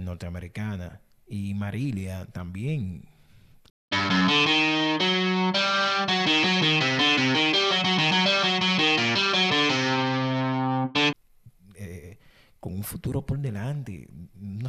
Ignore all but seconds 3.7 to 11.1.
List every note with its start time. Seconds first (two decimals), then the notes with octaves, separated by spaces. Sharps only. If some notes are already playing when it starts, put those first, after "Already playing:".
3.92 G2
4.10 F#2
4.28 D3
4.46 D#3
5.01 F#3
5.54 G3
6.08 F#3
6.27 D#3
6.44 F#3
6.62 D#3
6.81 C3
6.99 D3
7.17 C3
7.34 D#3
7.53 G3
7.71 F#3
7.84 F#3
7.98 D#3
8.12 F#3
8.26 G3
8.43 F#3
8.61 F#3
8.79 D#3
8.98 A#2
9.15 G3
9.33 F#3
9.52 D3
9.70 C3
10.95 D3